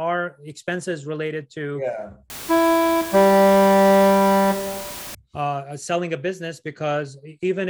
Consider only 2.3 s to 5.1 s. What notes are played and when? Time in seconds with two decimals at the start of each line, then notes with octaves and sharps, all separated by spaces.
2.50 E4
3.13 G3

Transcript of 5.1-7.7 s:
uh, selling a business because even